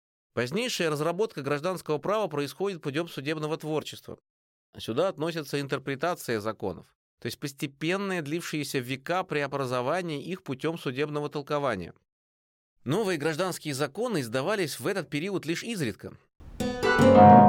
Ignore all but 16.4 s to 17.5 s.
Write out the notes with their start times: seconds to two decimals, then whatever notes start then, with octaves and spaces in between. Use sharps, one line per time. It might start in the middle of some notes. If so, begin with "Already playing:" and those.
16.60 B3
16.83 G4 A4 B4 F#6
16.99 G2 C#3 A#3 C4
17.15 G#2 D#3
17.30 B2 A#3 C#4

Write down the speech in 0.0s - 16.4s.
Позднейшая разработка гражданского права происходит путем судебного творчества. Сюда относятся интерпретация законов, то есть постепенное длившиеся века преобразование их путем судебного толкования. Новые гражданские законы издавались в этот период лишь изредка,